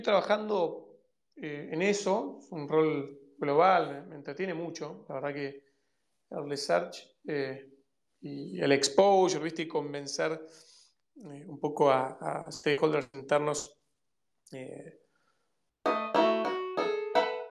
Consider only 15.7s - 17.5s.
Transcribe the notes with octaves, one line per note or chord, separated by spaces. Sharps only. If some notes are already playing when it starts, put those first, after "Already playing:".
A3 D#5
A3 E4 F#4
F#4
G#4 A4
A4 B4 E5 F#5 B5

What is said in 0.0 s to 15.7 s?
trabajando en eso, un rol global, me, entretiene mucho. La verdad que el research eh, y el exposure, ¿viste? Y convencer eh, un poco a, stakeholders internos eh,